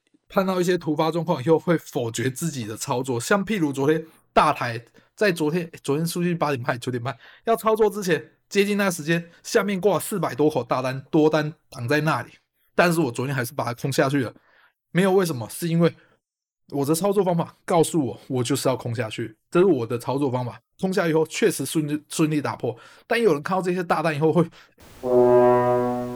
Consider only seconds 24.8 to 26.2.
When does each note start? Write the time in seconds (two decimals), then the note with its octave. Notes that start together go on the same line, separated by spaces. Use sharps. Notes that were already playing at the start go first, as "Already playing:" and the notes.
25.04 B2